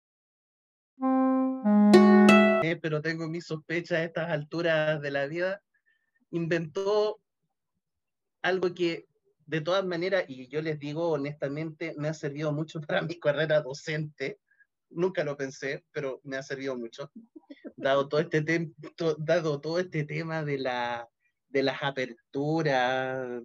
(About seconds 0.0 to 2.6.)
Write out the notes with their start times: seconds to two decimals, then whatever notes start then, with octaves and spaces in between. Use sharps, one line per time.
1.00 C4
1.65 G#3
1.93 F#4
2.29 E5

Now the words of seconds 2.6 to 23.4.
es, pero tengo mis sospechas a estas alturas de la vida, inventó algo que de todas maneras, y yo les digo honestamente, me ha servido mucho para mi carrera docente. Nunca lo pensé, pero me ha servido mucho. Dado todo este, este tema de, la, de las aperturas,